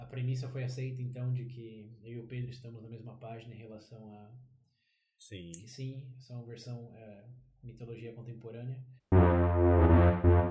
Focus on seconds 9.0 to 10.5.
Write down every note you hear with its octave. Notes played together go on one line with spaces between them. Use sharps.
F#2
F2
E2
E2
F2
F2